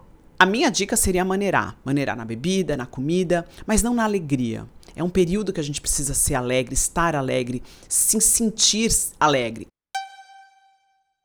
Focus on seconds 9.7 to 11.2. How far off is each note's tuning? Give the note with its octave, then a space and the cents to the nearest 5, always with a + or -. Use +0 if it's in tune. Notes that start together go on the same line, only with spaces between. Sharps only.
G5 -15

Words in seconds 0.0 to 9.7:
a minha dica seria maneirar, maneirar na bebida, na comida, mas não na alegria. É um período que a gente precisa ser alegre, estar alegre, se sentir alegre.